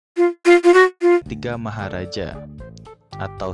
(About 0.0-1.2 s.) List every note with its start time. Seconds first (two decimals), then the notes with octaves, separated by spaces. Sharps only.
0.17 F4
0.46 F4
0.64 F4
0.74 F#4
1.02 F4